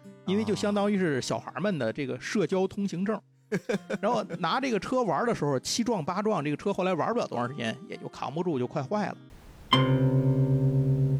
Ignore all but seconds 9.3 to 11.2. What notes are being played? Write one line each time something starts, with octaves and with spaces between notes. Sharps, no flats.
C#2 C3 C6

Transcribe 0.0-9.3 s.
因为就相当于是小孩们的这个社交通行证。然后拿这个车玩的时候七撞八撞，这个车后来玩不了多长时间，也就扛不住，就快坏了。